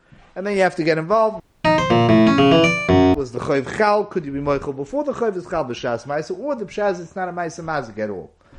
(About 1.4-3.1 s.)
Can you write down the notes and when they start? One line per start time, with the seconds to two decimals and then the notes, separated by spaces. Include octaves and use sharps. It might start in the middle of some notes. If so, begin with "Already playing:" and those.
1.65 D#4
1.78 C5
1.90 A#2
2.09 A2
2.27 C#4
2.38 C#3
2.52 E3
2.64 D5
2.89 F#2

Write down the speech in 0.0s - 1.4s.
and then you have to get involved.